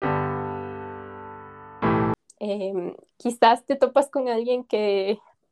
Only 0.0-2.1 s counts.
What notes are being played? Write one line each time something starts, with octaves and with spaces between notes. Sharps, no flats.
G2 D3 B3 G4
B1 A2 E3 A3 G4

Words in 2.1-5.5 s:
Em, quizás te topas con alguien que